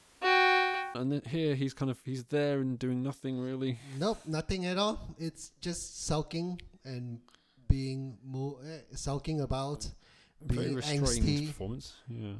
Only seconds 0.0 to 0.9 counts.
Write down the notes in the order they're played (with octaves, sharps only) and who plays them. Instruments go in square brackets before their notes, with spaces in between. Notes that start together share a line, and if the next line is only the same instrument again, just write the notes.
[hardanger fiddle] F#4 G5